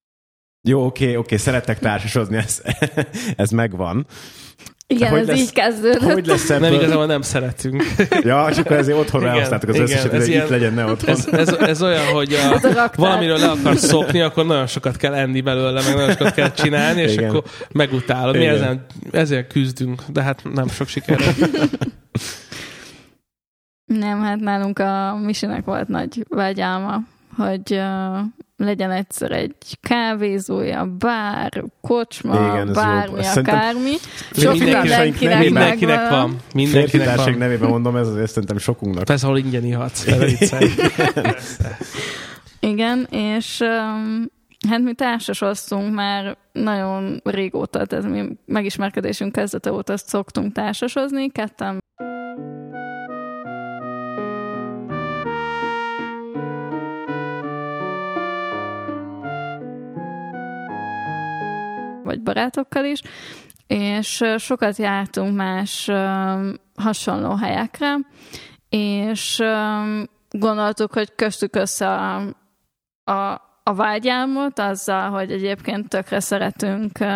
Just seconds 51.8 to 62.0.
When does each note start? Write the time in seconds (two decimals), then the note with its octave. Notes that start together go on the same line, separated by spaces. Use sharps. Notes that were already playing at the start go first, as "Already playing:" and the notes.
51.99 B3 F5
52.37 D3
52.73 B3 F#5
53.08 B3 D#5
53.45 B2 F5
53.80 B2 D#5
54.17 G#3
54.53 B2
54.89 D#2 D5
55.25 A#3 A#4
55.62 A#3
55.99 A#3
56.34 D3 B4
56.71 D#4 A#4
57.06 D3 B4
57.43 D3 D5
57.80 F#3
58.16 F4
58.52 G#2
58.88 D4
59.24 D3 F5
59.61 B3
59.96 F3 G#5
60.33 B3 F#5
60.69 G#2 G#5
61.06 D#3
61.41 G#3
61.77 B3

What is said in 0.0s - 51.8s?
Jó, oké, oké, szerettek társasozni, ez, ez megvan. Igen, Hogy ez lesz- így kezdődött. Hogy lesz ebből? Nem igazából nem szeretünk. Ja, és akkor ezért otthon elhoztátok az igen, összeset, ez hogy ilyen- itt legyen, ne otthon. Ez, ez, ez olyan, hogy a, Ez a valamiről le akarsz szokni, akkor nagyon sokat kell enni belőle, meg nagyon sokat kell csinálni, és Igen. akkor megutálod. Mi ezen, ezért küzdünk, de hát nem sok sikerrel. Nem, hát nálunk a Misinek volt nagy vágyálma, hogy uh, legyen egyszer egy kávézója, bár, kocsma, Igen, bármi, akármi. Sok mindenkinek mindenkinek, Mindenkinek van. Mindenkinek van. nevében mondom, ez azért szerintem sokunknak. Persze, ahol ingyen ihatsz. Igen, és um, hát mi társasoztunk már nagyon régóta, tehát mi megismerkedésünk kezdete óta azt szoktunk társasozni, ketten